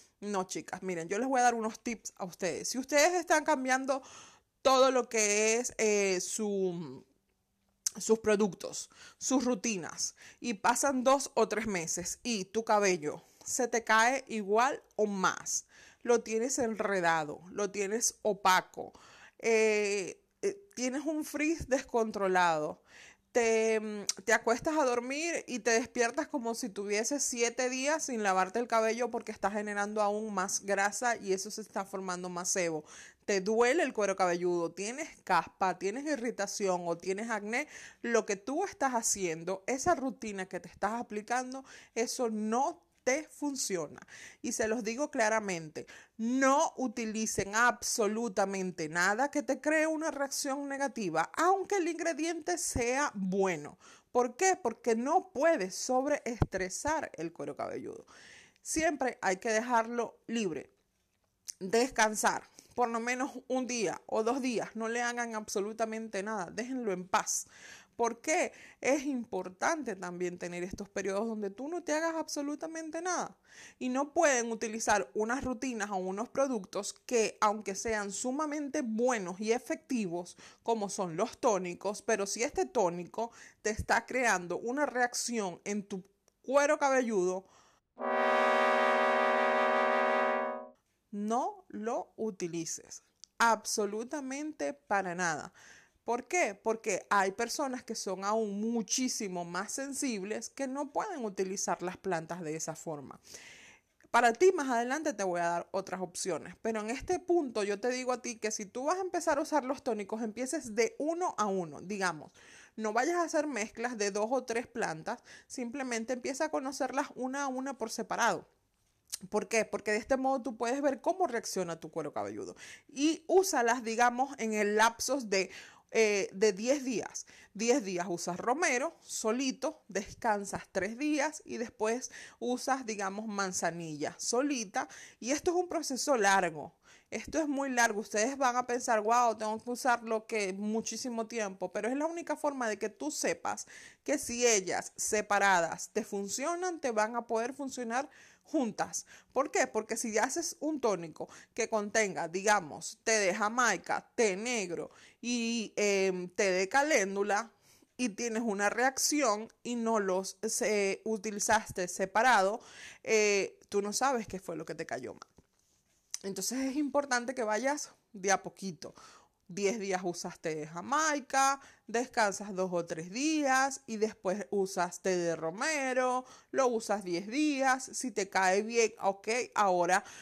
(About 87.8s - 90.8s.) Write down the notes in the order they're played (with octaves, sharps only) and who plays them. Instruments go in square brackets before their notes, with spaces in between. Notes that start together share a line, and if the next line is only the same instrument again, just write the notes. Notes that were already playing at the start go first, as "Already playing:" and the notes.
[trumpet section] A#3 B3 G4 C#5 D#5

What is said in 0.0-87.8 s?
No, chicas, miren, yo les voy a dar unos tips a ustedes. Si ustedes están cambiando todo lo que es eh, su sus productos, sus rutinas y pasan dos o tres meses y tu cabello se te cae igual o más, lo tienes enredado, lo tienes opaco, eh, eh, tienes un frizz descontrolado, te, te, acuestas a dormir y te despiertas como si tuvieses siete días sin lavarte el cabello porque estás generando aún más grasa y eso se está formando más sebo. Te duele el cuero cabelludo, tienes caspa, tienes irritación o tienes acné, lo que tú estás haciendo, esa rutina que te estás aplicando, eso no te funciona. Y se los digo claramente, no utilicen absolutamente nada que te cree una reacción negativa, aunque el ingrediente sea bueno. ¿Por qué? Porque no puedes sobreestresar el cuero cabelludo. Siempre hay que dejarlo libre, descansar por lo menos un día o dos días, no le hagan absolutamente nada, déjenlo en paz. ¿Por qué? Es importante también tener estos periodos donde tú no te hagas absolutamente nada. Y no pueden utilizar unas rutinas o unos productos que, aunque sean sumamente buenos y efectivos, como son los tónicos, pero si este tónico te está creando una reacción en tu cuero cabelludo,